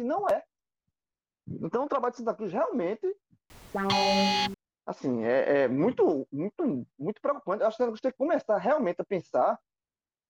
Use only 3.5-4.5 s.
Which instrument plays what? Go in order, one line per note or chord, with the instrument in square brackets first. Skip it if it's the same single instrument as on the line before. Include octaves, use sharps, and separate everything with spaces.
[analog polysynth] G3
[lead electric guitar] B2 G#5